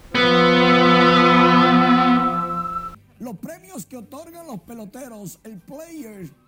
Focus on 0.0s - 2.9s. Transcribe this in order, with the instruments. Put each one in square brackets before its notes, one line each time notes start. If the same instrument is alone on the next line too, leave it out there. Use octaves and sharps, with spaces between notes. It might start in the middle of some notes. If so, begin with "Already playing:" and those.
[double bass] F3 [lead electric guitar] B3 [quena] E6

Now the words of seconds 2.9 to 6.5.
Los premios que otorgan los peloteros, el Players